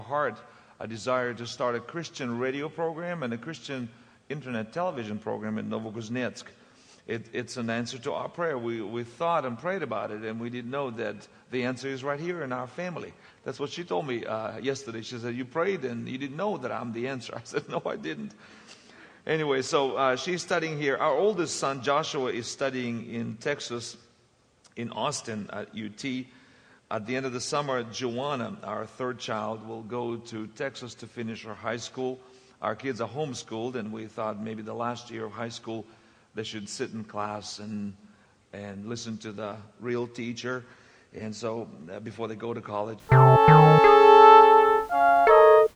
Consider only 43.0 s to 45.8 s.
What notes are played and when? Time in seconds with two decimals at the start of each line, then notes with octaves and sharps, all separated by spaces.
43.12 C3 C#4 A4
43.48 D#3
43.84 G#4
44.91 C#4 F5
45.27 A4 A#4 C#5 D#5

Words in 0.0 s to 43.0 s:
heart a desire to start a Christian radio program and a Christian internet television program in Novokuznetsk. It, it's an answer to our prayer. We, we thought and prayed about it, and we didn't know that the answer is right here in our family. That's what she told me uh, yesterday. She said, You prayed and you didn't know that I'm the answer. I said, No, I didn't. Anyway, so uh, she's studying here. Our oldest son, Joshua, is studying in Texas, in Austin at UT. At the end of the summer, Joanna, our third child, will go to Texas to finish her high school. Our kids are homeschooled, and we thought maybe the last year of high school they should sit in class and and listen to the real teacher. And so uh, before they go to college,